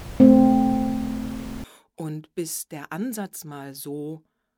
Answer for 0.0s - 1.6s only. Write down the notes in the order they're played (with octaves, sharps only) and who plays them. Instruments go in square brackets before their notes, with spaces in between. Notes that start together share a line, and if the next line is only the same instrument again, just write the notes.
[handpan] A3 C4